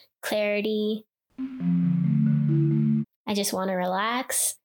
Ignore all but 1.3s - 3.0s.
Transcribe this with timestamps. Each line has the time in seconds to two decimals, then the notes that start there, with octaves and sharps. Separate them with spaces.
1.38 C4
1.60 F3
1.83 D3
2.04 A3
2.26 D3
2.49 E4
2.71 A3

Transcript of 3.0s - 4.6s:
I just want to relax.